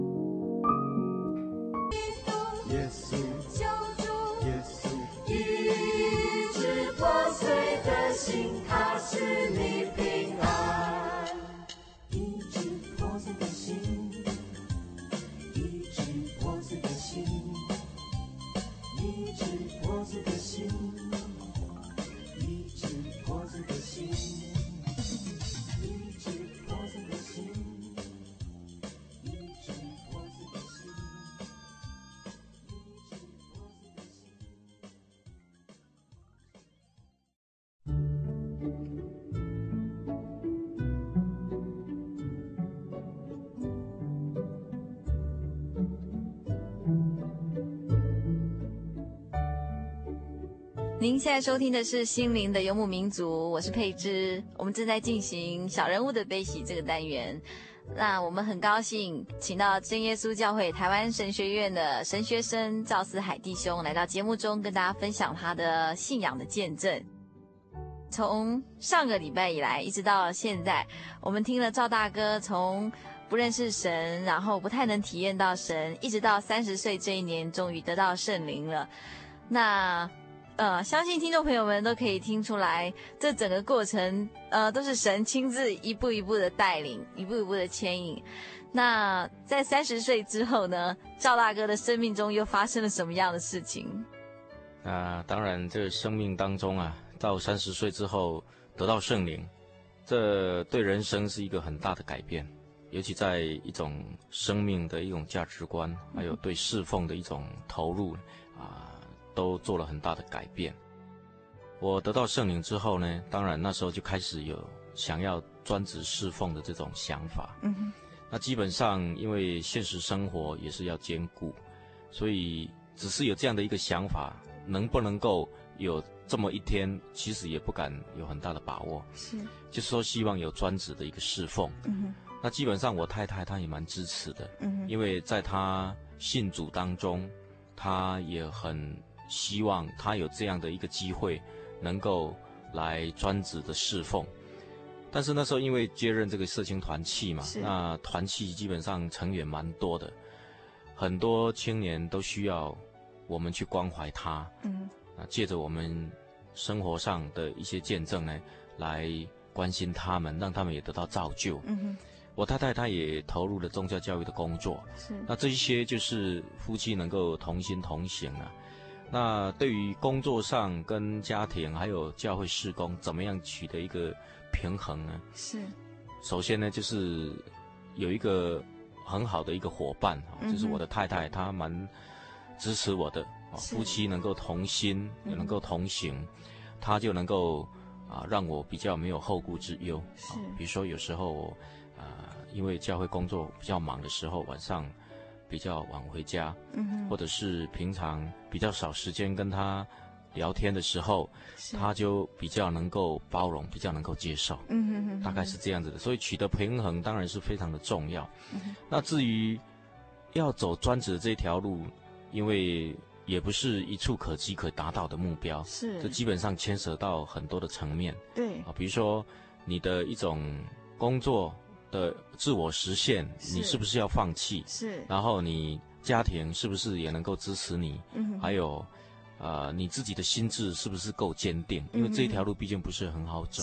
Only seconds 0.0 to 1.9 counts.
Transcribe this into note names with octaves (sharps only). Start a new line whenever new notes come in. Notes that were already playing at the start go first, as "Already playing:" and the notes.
Already playing: C#3 F#3 A#3
D#4
A#3
D6
C#3 D#6
F#3
D#4
A#3
C#6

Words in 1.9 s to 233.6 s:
现在收听的是《心灵的游牧民族》，我是佩芝。我们正在进行小人物的悲喜这个单元。那我们很高兴请到真耶稣教会台湾神学院的神学生赵思海弟兄来到节目中，跟大家分享他的信仰的见证。从上个礼拜以来，一直到现在，我们听了赵大哥从不认识神，然后不太能体验到神，一直到三十岁这一年，终于得到圣灵了。那。呃，相信听众朋友们都可以听出来，这整个过程，呃，都是神亲自一步一步的带领，一步一步的牵引。那在三十岁之后呢，赵大哥的生命中又发生了什么样的事情？啊，当然，这生命当中啊，到三十岁之后得到圣灵，这对人生是一个很大的改变，尤其在一种生命的一种价值观，还有对侍奉的一种投入啊。都做了很大的改变。我得到圣灵之后呢，当然那时候就开始有想要专职侍奉的这种想法。嗯哼。那基本上因为现实生活也是要兼顾，所以只是有这样的一个想法，能不能够有这么一天，其实也不敢有很大的把握。是。就是说希望有专职的一个侍奉。嗯哼。那基本上我太太她也蛮支持的。嗯哼。因为在她信主当中，她也很。希望他有这样的一个机会，能够来专职的侍奉。但是那时候因为接任这个社青团契嘛，那团契基本上成员蛮多的，很多青年都需要我们去关怀他。嗯，那借着我们生活上的一些见证呢，来关心他们，让他们也得到造就。嗯哼，我太太她也投入了宗教教育的工作。是，那这一些就是夫妻能够同心同行啊。那对于工作上跟家庭还有教会事工，怎么样取得一个平衡呢？是，首先呢，就是有一个很好的一个伙伴啊，就是我的太太，她蛮支持我的啊，夫妻能够同心，也能够同行，她就能够啊让我比较没有后顾之忧。是，比如说有时候啊，因为教会工作比较忙的时候，晚上。比较晚回家，嗯哼，或者是平常比较少时间跟他聊天的时候，他就比较能够包容，比较能够接受，嗯哼哼，大概是这样子的。所以取得平衡当然是非常的重要。嗯，那至于要走专职的这条路，因为也不是一触可及可达到的目标，是，这基本上牵涉到很多的层面，对啊，比如说你的一种工作。的自我实现，你是不是要放弃？是，然后你家庭是不是也能够支持你？嗯，还有，呃，你自己的心智是不是够坚定？因为这条路毕竟不是很好走。